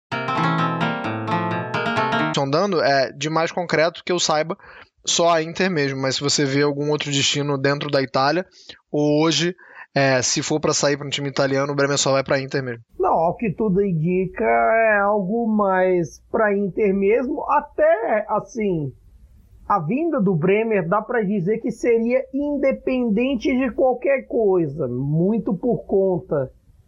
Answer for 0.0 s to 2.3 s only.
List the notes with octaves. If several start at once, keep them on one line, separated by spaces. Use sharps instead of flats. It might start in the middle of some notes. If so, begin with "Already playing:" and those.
C3 A#3
C4
E3 A3
C#4
B2 C4
G3 A#3
A2
F3 A3
B2
G#3 A#3
A#3
C3 A3
A#3
D#3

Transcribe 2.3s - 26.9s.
sondando, é, de mais concreto que eu saiba, só a Inter mesmo. Mas se você vê algum outro destino dentro da Itália, hoje, é, se for para sair para um time italiano, o Bremer só vai para Inter mesmo. Não, ao que tudo indica, é algo mais para Inter mesmo, até assim a vinda do Bremer dá para dizer que seria independente de qualquer coisa, muito por conta